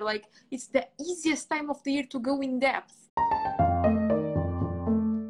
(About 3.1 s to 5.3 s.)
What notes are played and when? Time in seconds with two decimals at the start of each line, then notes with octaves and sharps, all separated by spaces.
3.17 A#5
3.31 A5
3.45 G5
3.59 F2 F5
3.84 A3 D#5
4.10 D#3 D5
4.35 F2
4.61 F2
4.87 A3